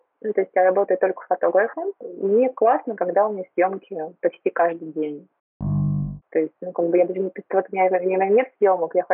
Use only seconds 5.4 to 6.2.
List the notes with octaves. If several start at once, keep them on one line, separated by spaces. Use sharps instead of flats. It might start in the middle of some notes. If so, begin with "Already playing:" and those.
G1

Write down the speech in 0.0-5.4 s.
ну, то есть я работаю только фотографом. Мне классно, когда у меня съемки почти каждый день.